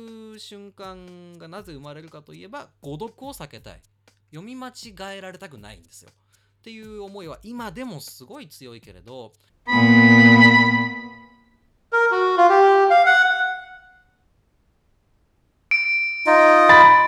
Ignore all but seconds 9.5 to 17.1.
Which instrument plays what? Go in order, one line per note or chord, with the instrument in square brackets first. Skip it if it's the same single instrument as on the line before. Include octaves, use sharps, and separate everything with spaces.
[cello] A#2 B3 [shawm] B5
[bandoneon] A#4
F#4
F4
G4
F5
F#5
[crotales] D7
[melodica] D#4 F4 D#5
[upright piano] B5 A6